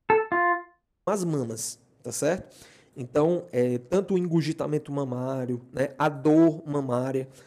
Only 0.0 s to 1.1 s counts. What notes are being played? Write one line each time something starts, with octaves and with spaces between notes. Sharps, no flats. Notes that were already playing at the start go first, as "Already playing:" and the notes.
A4
F4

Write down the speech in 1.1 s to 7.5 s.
às mamas, tá certo? Então, é, tanto o engurgitamento mamário, né, a dor mamária,